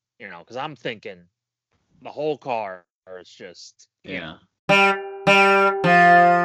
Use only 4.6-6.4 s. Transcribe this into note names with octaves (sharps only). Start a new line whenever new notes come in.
G3
G3
F3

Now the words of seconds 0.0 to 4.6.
You know, because I'm thinking the whole car is just you know, Yeah.